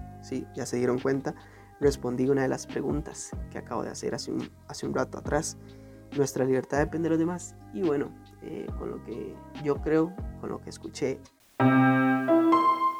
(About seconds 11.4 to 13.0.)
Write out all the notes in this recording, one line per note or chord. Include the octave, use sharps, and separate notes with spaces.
C3
E4
C6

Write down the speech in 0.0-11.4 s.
sí, ya se dieron cuenta, respondí una de las preguntas que acabo de hacer hace un, rato atrás. Nuestra libertad depende de los demás. Y bueno, eh, con lo que yo creo, con lo que escuché,